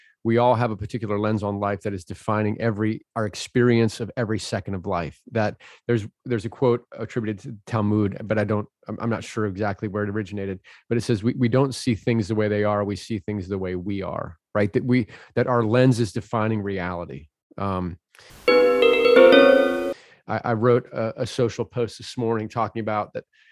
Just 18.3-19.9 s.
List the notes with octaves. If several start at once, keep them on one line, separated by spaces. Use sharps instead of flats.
C4 D#4 G4 B4
A#4
A#4
B4
C4 F4 A4 C5
C#4 C#5